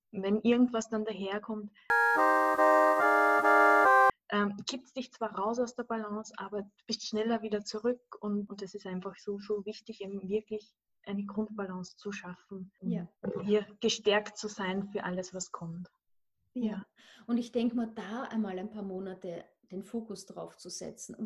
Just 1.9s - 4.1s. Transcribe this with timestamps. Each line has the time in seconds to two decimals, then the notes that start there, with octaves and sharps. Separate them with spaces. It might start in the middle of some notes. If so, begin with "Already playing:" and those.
Already playing: A#4 G#5
2.15 D#4 G4 C5 D#5
2.57 D#4 G4 C5 D#5
2.99 D#4 G#4 D5 F5
3.42 D#4 G#4 D5 F5
3.84 G4 C5 G5